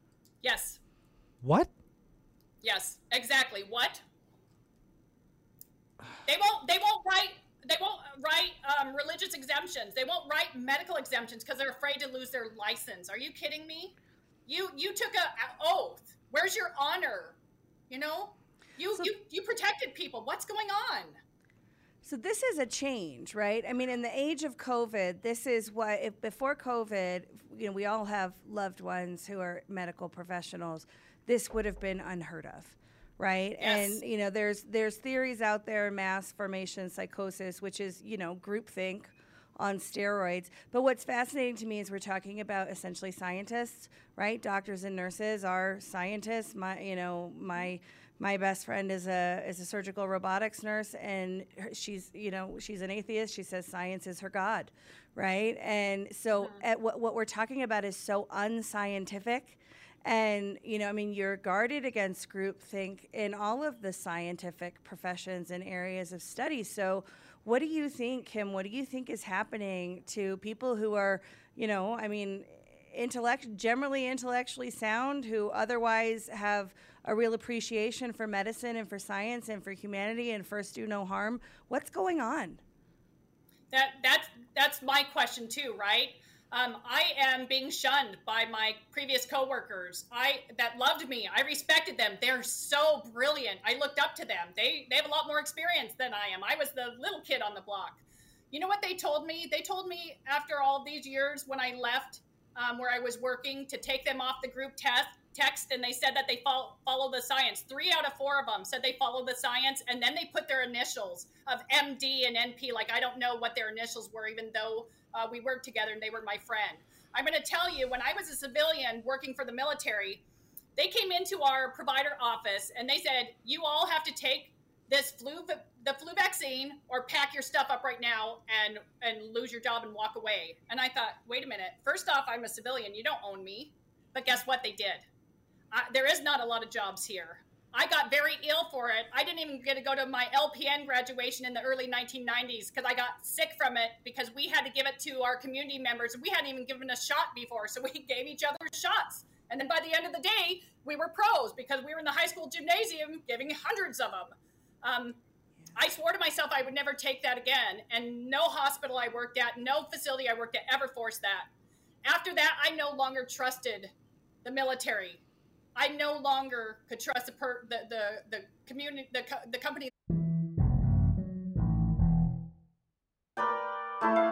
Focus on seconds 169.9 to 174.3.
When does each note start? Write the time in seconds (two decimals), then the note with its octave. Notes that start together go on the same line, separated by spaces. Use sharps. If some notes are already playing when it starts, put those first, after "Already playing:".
170.10 E3
170.57 F1 B1 A2 C3
170.81 A1 F#2 C3
171.17 F#3
171.56 A1 A2 D#3
171.98 E1 E3
173.37 A#4 B4 D5 G5
174.01 A3 E4 A4
174.16 F5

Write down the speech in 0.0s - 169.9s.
Yes. What? Yes, exactly. What? They won't. They won't write. They won't write um, religious exemptions. They won't write medical exemptions because they're afraid to lose their license. Are you kidding me? You you took a, a oath. Where's your honor? You know, you you you protected people. What's going on? So this is a change, right? I mean, in the age of COVID, this is what if before COVID, you know, we all have loved ones who are medical professionals. This would have been unheard of, right? Yes. And you know, there's there's theories out there, mass formation psychosis, which is you know groupthink on steroids. But what's fascinating to me is we're talking about essentially scientists, right? Doctors and nurses are scientists. My, you know, my my best friend is a is a surgical robotics nurse, and she's you know she's an atheist. She says science is her god, right? And so mm-hmm. at what what we're talking about is so unscientific. And, you know, I mean, you're guarded against groupthink in all of the scientific professions and areas of study. So, what do you think, Kim? What do you think is happening to people who are, you know, I mean, intellect, generally intellectually sound, who otherwise have a real appreciation for medicine and for science and for humanity and first do no harm? What's going on? That that's that's my question too, right? Um, I am being shunned by my previous coworkers. I that loved me. I respected them. They're so brilliant. I looked up to them. They they have a lot more experience than I am. I was the little kid on the block. You know what they told me? They told me after all these years when I left um, where I was working to take them off the group test text and they said that they follow, follow the science. Three out of four of them said they follow the science and then they put their initials of MD and NP. Like I don't know what their initials were, even though uh, we worked together and they were my friend. I'm going to tell you, when I was a civilian working for the military, they came into our provider office and they said, "You all have to take this flu the flu vaccine or pack your stuff up right now and and lose your job and walk away." And I thought, "Wait a minute. First off, I'm a civilian. You don't own me." But guess what they did? I, there is not a lot of jobs here. I got very ill for it. I didn't even get to go to my LPN graduation in the early 1990s because I got sick from it because we had to give it to our community members. We hadn't even given a shot before, so we gave each other shots. And then by the end of the day, we were pros because we were in the high school gymnasium giving hundreds of them. Um, I swore to myself I would never take that again. And no hospital I worked at, no facility I worked at ever forced that. After that, I no longer trusted the military. I no longer could trust the per, the, the the community the, co- the company